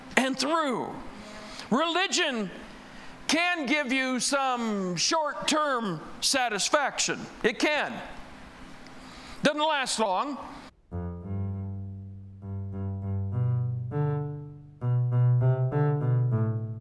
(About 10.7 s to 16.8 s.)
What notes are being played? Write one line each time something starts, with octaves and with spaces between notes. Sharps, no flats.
F2
G2
G2
G2
G2
B2
D3
B2
B2
C3
D3
B2
A2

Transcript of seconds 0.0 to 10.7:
and through. Religion can give you some short term satisfaction. It can. Doesn't last long.